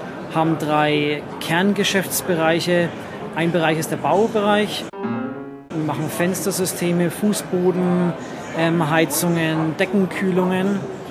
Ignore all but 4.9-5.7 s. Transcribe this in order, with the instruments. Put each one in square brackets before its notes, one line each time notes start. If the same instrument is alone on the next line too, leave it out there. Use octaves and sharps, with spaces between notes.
[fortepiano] G3
A#2
C4
C#3
C#3